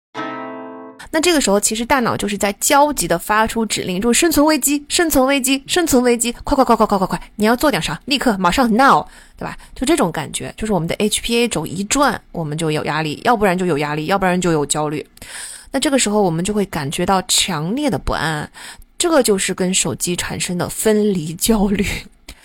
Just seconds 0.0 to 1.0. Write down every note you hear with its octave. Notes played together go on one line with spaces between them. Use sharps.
A2 C3 A3 C4 D#4